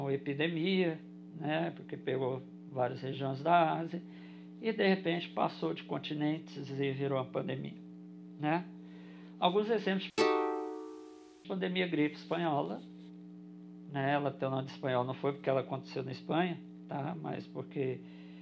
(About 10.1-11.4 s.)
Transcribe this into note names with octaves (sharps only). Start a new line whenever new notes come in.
D#4 F#4 G4 A4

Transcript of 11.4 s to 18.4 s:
pandemia gripe espanhola, né? Ela tem o nome de espanhol não foi porque ela aconteceu na Espanha, tá? Mas porque